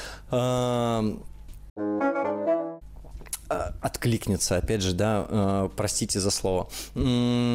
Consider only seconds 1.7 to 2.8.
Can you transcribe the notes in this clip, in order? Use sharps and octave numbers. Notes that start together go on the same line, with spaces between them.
G#2
E3 C#4
C#4
G#2 D4
D4
E3 E4
D4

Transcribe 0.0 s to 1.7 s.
а,